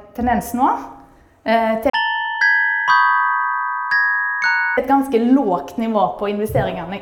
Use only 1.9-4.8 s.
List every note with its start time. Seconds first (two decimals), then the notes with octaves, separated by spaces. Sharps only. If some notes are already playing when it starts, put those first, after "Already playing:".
1.93 A5 A#5 A6 F#7 G7
2.41 G6 G#6 B6
2.88 B5 C#6 D#6 G6
3.91 G#6 A#6
4.42 A#5 F#6 C#7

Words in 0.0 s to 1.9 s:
tendens nå til